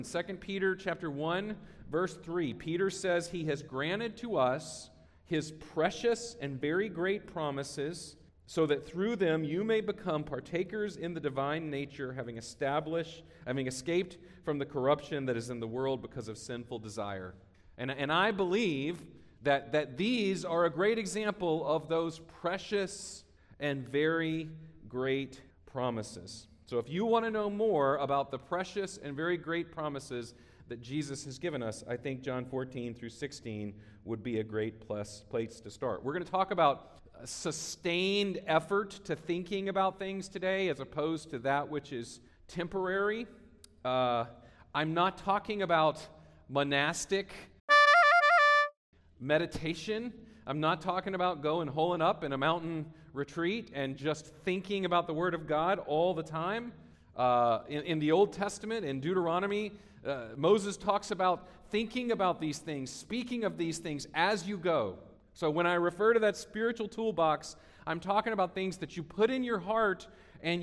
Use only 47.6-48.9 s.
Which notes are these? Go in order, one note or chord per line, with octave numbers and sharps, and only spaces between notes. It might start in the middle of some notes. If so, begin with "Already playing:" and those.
D5
D5
F5
D5
F5
D5
F5
D5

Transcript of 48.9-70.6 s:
meditation. I'm not talking about going holing up in a mountain retreat and just thinking about the Word of God all the time. Uh, in, in, the Old Testament, in Deuteronomy, uh, Moses talks about thinking about these things, speaking of these things as you go. So when I refer to that spiritual toolbox, I'm talking about things that you put in your heart and